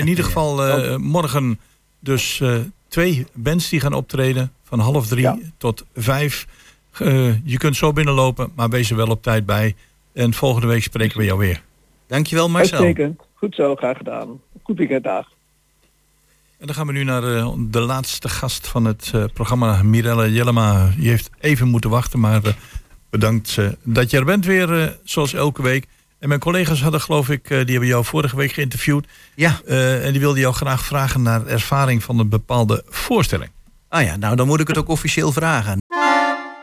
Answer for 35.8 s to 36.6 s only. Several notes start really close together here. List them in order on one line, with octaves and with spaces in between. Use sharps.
F4 D4 F5 C#4 D5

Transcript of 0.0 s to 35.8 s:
In ieder geval morgen dus eh, twee bands die gaan optreden van half drie tot vijf. Eh, je kunt zo binnenlopen, maar wees er wel op tijd bij. En volgende week spreken we jou weer. Dankjewel Marcel. Uitstekend. Goed zo, graag gedaan. Goed weekend dag. En dan gaan we nu naar eh, de laatste gast van het programma, Mirelle Jellema. Die heeft even moeten wachten, maar bedankt dat je er bent weer, zoals elke week. En mijn collega's hadden, geloof ik, eh, die hebben jou vorige week geïnterviewd. Ja. Eh, en die wilden jou graag vragen naar ervaring van een bepaalde voorstelling. Ah ja, nou dan moet ik het ook officieel vragen.